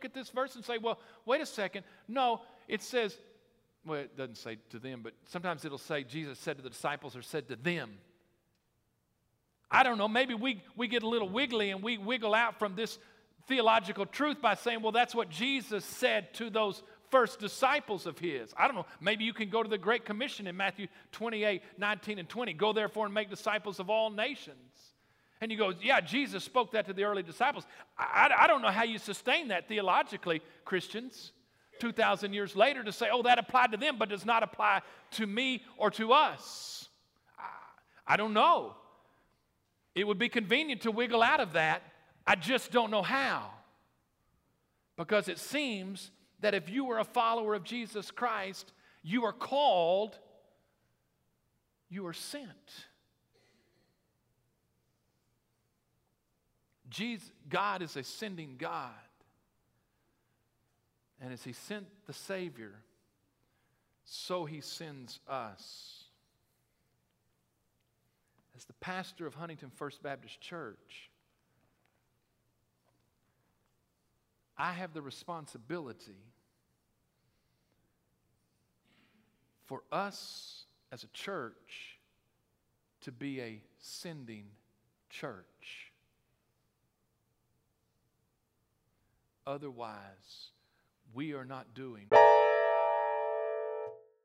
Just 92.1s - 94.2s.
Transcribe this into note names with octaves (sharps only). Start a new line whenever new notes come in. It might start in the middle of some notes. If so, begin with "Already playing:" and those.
A4 B4 D5 E5 G#5 A#5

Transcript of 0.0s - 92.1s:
at this verse and say, well, wait a second. No, it says, well, it doesn't say to them, but sometimes it'll say Jesus said to the disciples or said to them. I don't know, maybe we, we get a little wiggly and we wiggle out from this theological truth by saying, well, that's what Jesus said to those first disciples of his. I don't know, maybe you can go to the Great Commission in Matthew 28 19 and 20. Go therefore and make disciples of all nations. And you go, yeah, Jesus spoke that to the early disciples. I, I, don't know how you sustain that theologically, Christians, 2,000 years later to say, oh, that applied to them, but does not apply to me or to us. I, I don't know. It would be convenient to wiggle out of that. I just don't know how. Because it seems that if you are a follower of Jesus Christ, you are called, you are sent. Jesus, God is a sending God. And as He sent the Savior, so He sends us. As the pastor of Huntington First Baptist Church, I have the responsibility for us as a church to be a sending church. Otherwise, we are not doing